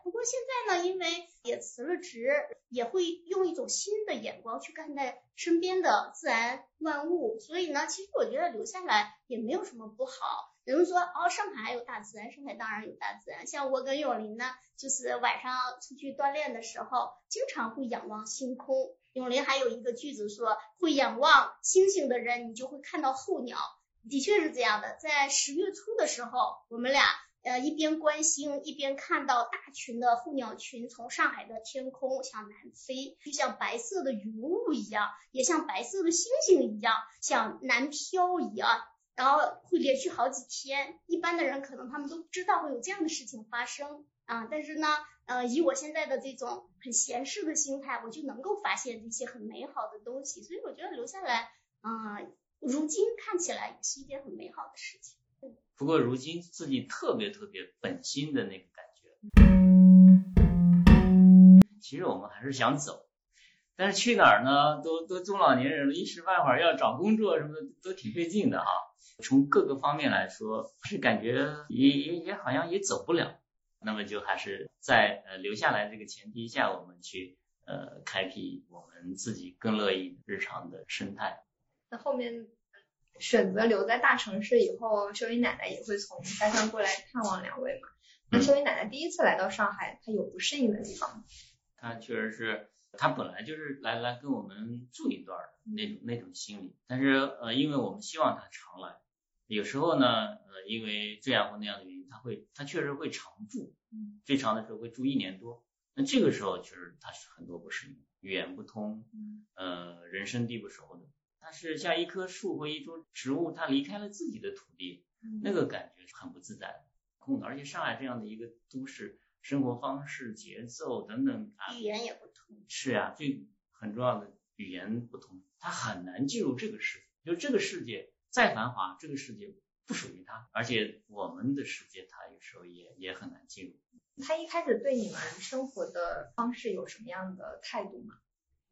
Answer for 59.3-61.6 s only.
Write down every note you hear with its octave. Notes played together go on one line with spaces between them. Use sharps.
F#3
F3
F#3